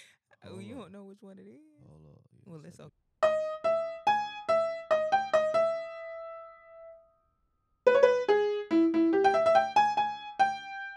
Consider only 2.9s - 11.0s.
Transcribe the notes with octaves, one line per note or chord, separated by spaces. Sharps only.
D#5
E5
G#5
E5
D#5
G5
D#5
E5
B4
C#5
B4
G#4
E4
E4
G4
G5
E5
E5
G5
G#5
G#5
G5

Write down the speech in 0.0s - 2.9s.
Oh, you don't know which one it is. Hold up. well, it's I do.